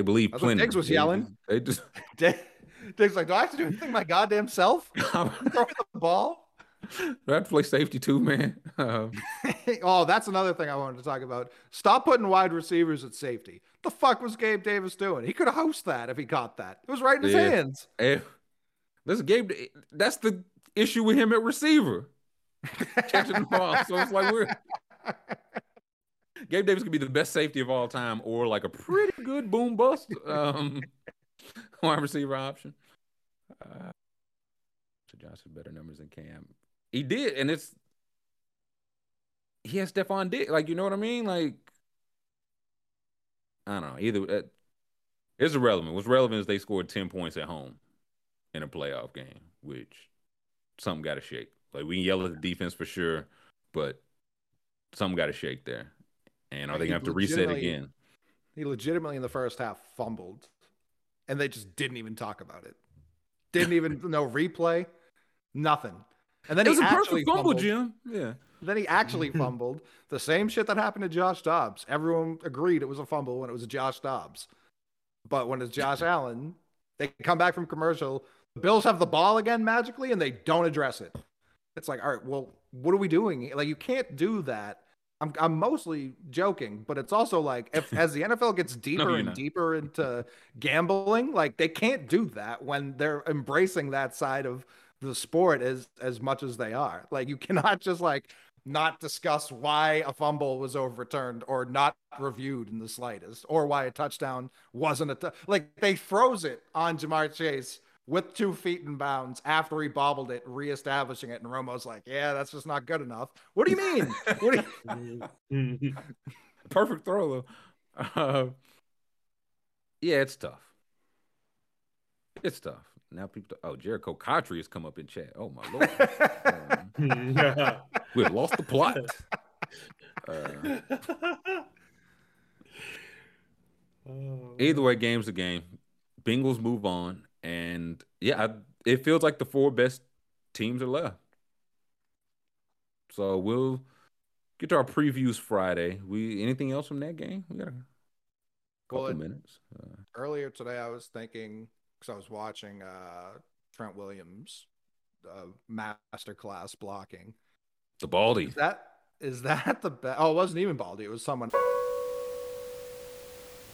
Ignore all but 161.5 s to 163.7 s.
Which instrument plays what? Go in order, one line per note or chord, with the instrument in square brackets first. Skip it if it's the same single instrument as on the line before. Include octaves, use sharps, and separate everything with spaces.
[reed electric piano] B4 C#5